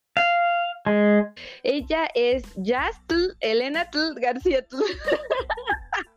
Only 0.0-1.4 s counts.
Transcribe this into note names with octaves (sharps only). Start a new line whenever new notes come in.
F5
G#3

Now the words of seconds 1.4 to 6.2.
Ella es Yastl Elena Tl García Tl.